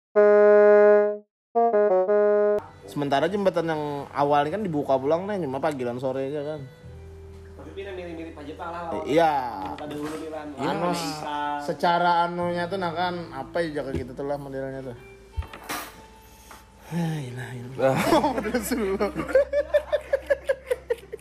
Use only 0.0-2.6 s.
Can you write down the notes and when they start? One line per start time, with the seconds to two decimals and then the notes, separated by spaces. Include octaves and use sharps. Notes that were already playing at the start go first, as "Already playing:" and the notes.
0.16 G#3
1.55 A#3
1.73 G#3
1.90 F#3
2.07 G#3